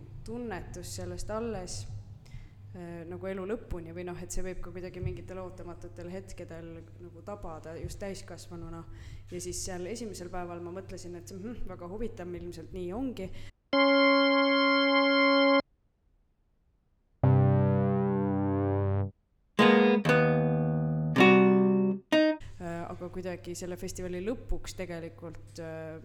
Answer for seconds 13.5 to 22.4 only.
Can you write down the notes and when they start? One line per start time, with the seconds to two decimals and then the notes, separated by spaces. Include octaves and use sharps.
13.73 C#4 C6
17.23 G2 C3
19.59 G#3 A#3 B3
20.05 D#2 B3
21.16 C3 G3 F#4
22.12 D#4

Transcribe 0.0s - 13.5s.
tunnetus sellest alles äh, nagu elu lõpuni või noh, et see võib ka kuidagi mingitel ootamatutel hetkedel nagu tabada just täiskasvanuna. ja siis seal esimesel päeval ma mõtlesin, et hm, väga huvitav, ilmselt nii ongi,